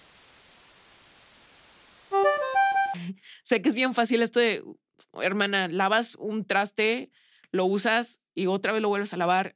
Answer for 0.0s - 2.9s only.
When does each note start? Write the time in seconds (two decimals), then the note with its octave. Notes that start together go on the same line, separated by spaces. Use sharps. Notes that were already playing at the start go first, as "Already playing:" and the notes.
2.12 G4
2.24 D5
2.42 C5
2.55 G5
2.75 G5